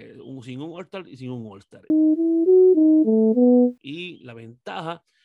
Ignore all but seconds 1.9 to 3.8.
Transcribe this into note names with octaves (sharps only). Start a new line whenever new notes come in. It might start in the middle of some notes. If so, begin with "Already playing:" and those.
Already playing: D#4
E4
F#4
D#4
A3
B3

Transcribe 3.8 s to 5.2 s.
Y la ventaja,